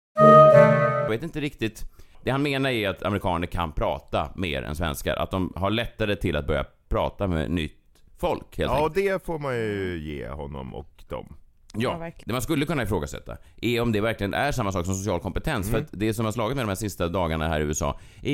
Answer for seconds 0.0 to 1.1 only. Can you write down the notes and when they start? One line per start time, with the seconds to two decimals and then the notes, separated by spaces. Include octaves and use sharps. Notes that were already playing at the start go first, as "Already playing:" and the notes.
0.18 D#2 D3 A3 D#5
0.51 C3 D#3 A3 D5